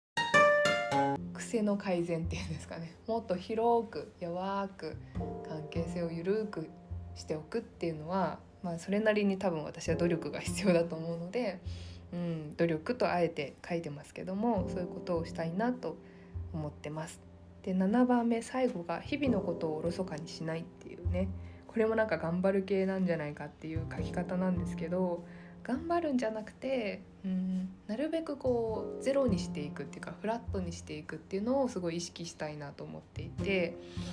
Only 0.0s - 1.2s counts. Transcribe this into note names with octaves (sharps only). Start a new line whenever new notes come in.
A#5
D5
F5
C#3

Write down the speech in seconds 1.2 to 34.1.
癖の改善っていうんですかねもっと広く弱く関係性を緩くしておくっていうのは、まあ、それなりに多分私は努力が必要だと思うので、うん、努力とあえて書いてますけどもそういうことをしたいなと思ってます。で7番目最後が「日々のことをおろそかにしない」っていうね これもなんか頑張る系なんじゃないかっていう書き方なんですけど頑張るんじゃなくてうんなるべくこうゼロにしていくっていうかフラットにしていくっていうのをすごい意識したいなと思っていて